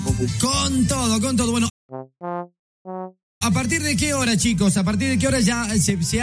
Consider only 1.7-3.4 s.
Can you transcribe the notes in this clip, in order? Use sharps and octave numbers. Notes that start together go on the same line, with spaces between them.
C3
F3
F#3